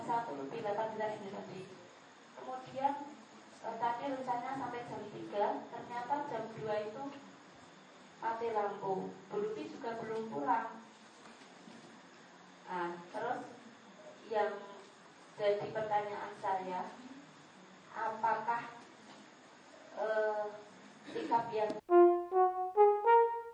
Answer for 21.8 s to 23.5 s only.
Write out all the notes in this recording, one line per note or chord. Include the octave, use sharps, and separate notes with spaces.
F4
F#4
G#4
A#4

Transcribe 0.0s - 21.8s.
1 lebih 18 ini tadi. Kemudian eh, tadi rencananya sampai jam 3, ternyata jam 2 itu mati lampu. Buluki juga belum pulang. Nah, terus yang jadi pertanyaan saya, apakah eh, sikap yang